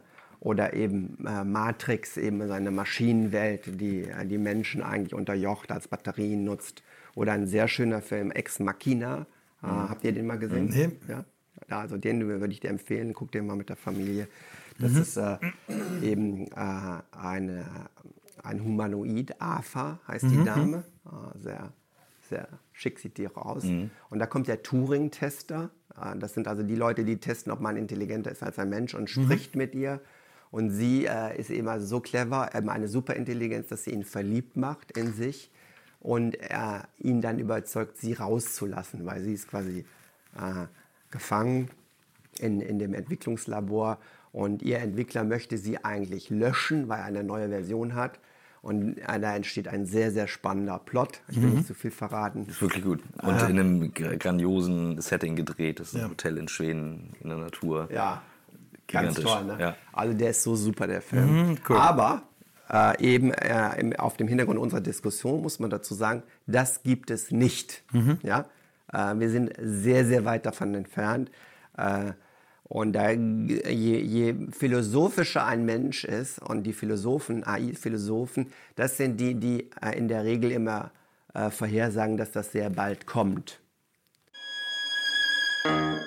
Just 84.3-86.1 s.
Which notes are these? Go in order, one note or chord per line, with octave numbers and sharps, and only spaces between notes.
G#6
D#2 D#3